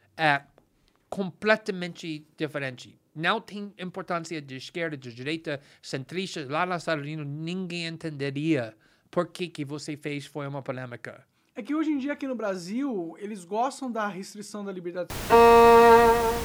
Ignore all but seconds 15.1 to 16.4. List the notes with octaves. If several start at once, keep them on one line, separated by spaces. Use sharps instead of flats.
A#3